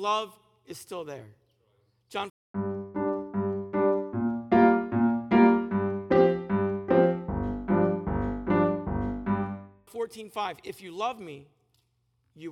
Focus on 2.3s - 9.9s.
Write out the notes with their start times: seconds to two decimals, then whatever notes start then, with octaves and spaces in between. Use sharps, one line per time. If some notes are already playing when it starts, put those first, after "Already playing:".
2.54 G2
2.94 G3 D4
3.34 G2
3.73 G3 D4
4.13 A#2
4.52 G3 A#3 F4
4.92 A#2
5.31 G3 A#3 F4
5.71 G2
6.10 F3 C4 G4
6.50 G2
6.88 F3 C4 G4
7.28 G1
7.68 G2 F3 D4
8.07 G1
8.47 G2 F3 D4
8.87 G1
9.26 G2 G3